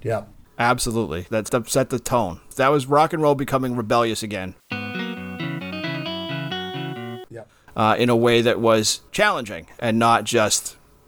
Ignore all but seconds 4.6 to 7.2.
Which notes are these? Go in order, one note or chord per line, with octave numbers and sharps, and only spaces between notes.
G#2 B3
F#3 A#3
F#2
C#3 E3
F#2 C#4
D#4
C#3 E3 E4
D#4
F#2 E4
C#3 E3
F#2 F#4
C#3 E3
A#2